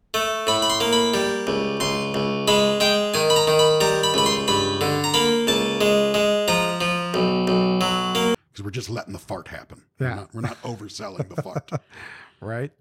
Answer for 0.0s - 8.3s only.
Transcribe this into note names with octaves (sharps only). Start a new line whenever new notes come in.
A3
A2 B5
B5
C6
A#3
B5
G3
C#2
C#2 C6
C#2
G#3 B5
G#3 G5
D#3 G#5
B5
A#5
D#3
B5
G3 A#5
B5
C#2 B5
C6
G2 B5
D3
A#5
A#3 B5
C#2 A5
G#3
G#3
F3 A#5
F3
B1
B1
F#3
A#3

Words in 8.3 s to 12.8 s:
because we're just letting the fart happen. Yeah. We're not, we're not overselling the fart. right?